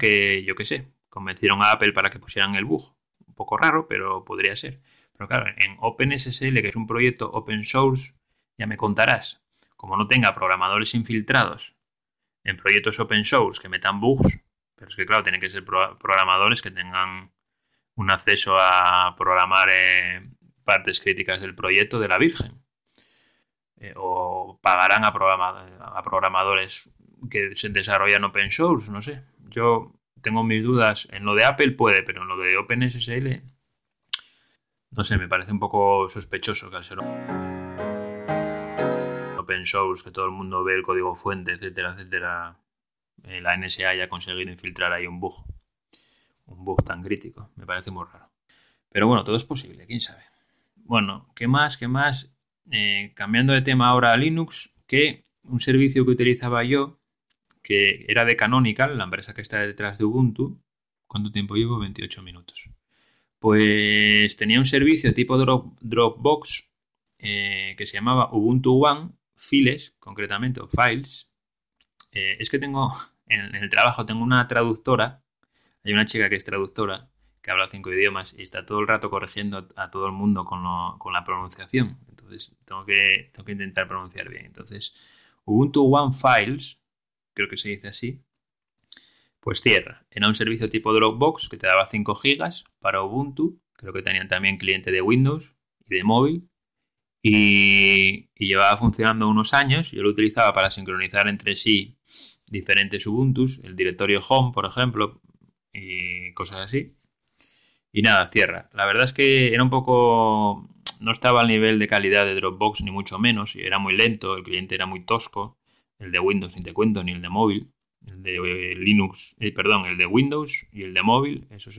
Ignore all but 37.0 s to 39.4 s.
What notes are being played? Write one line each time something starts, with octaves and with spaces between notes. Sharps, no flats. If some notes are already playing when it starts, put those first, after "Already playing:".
Already playing: B2 F#3 C#4 D#4
F#2 C#3 F#3 C#4
G#2 G#3 B3 D#4
D#2 D#3 G#3 D#4
C#3 F#3 B3 D#4